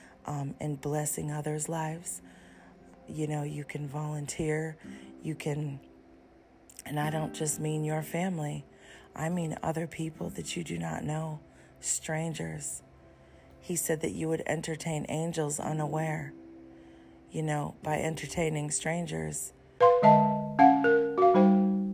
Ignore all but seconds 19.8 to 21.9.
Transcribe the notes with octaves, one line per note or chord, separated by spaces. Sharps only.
B4 F5 C6
D3 G#3 D#5 E5 A5
C#4 F5 F#5
A#4
F#4 F5
G3 D#4 C5 G5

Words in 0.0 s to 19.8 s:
um, and blessing others' lives. You know, you can volunteer, you can and I don't just mean your family, I mean other people that you do not know, strangers. He said that you would entertain angels unaware. You know, by entertaining strangers,